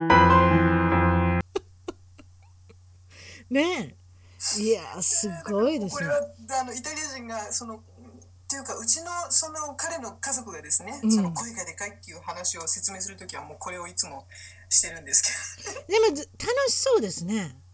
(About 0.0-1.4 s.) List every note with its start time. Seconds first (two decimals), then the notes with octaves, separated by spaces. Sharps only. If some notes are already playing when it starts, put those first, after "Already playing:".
Already playing: E3
0.10 F2 B4 B5
0.30 C5 C6
0.51 E3
0.92 F2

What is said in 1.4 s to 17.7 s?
ねえ。いやすごいですねこれはあのイタリア人がそのっていうかうちのその彼の家族がですね、うん。その声がでかいっていう話を説明するときはもうこれをいつもしてるんですけど、でもず楽しそうですね。